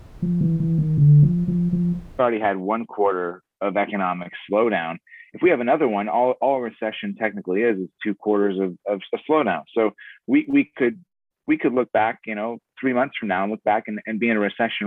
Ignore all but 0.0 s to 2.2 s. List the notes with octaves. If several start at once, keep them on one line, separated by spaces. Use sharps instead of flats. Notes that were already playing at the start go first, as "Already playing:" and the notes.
F3
E3
E3
D#3
D3
F3
F3
F3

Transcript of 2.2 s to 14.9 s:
already had one quarter of economic slowdown. If we have another one, all, all recession technically is is two quarters of, of a slowdown. So we, we could we could look back, you know, three months from now and look back and, and be in a recession